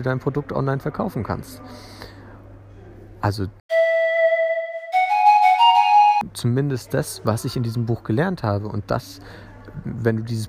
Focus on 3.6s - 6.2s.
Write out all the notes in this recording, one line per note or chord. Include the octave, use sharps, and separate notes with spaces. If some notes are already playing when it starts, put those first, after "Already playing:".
E5
F#5
G#5
G#5
F#5
A#5
G#5